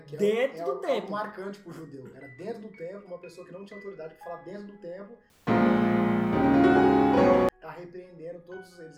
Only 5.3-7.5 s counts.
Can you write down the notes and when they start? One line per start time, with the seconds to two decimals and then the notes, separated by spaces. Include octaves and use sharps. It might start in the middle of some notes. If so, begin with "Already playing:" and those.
5.47 A#1 A#2 F3 G#3 F4
6.32 D#2 C#3 G#3 D#4
6.44 D#4
6.54 F4
6.64 F#4
6.75 G#4
7.13 B4
7.17 B1 B2 F#3 C#5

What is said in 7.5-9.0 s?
tá repreendendo todos eles.